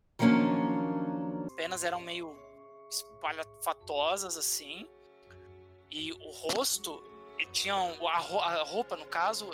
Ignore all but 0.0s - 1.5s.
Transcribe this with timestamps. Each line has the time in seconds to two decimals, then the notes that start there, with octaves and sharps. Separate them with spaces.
0.19 D#3 F3 F#3 A#3 C#4 D4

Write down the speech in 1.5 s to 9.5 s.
penas eram meio espalhafatosas assim. E o rosto, ele tinha um- a, ro- a roupa no caso